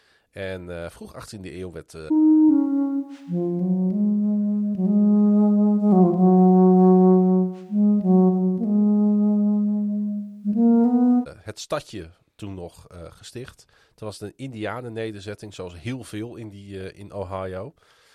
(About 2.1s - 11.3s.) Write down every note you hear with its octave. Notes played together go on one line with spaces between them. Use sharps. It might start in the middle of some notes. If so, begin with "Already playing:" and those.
Already playing: D#4
C#4
F3
F#3
G#3
F#3
G#3
G#3
F#3
F3
F#3
G#3
F#3
F#3
A#3
G#3
G#3
A#3
B3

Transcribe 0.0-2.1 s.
En uh, vroeg 18e eeuw werd